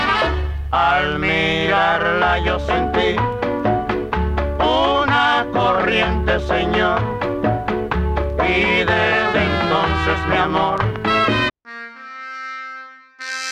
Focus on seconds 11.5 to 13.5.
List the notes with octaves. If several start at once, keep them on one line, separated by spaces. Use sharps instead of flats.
A#3
C4
C4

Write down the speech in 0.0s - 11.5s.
Al mirarla yo sentí una corriente, Señor, y desde entonces mi amor